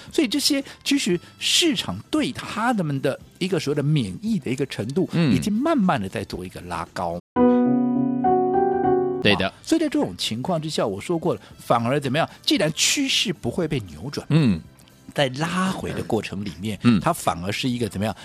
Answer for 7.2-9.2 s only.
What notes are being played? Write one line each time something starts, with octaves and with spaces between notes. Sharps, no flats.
F#3 B3 B4
C#3
C#3
F#3 F#4 F#5
F#3 G4 G5
G5
C#3 F#4 F#5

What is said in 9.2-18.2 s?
对的。所以在这种情况之下，我说过了，反而怎么样？既然趋势不会被扭转，嗯，在拉回的过程里面，嗯，它反而是一个怎么样？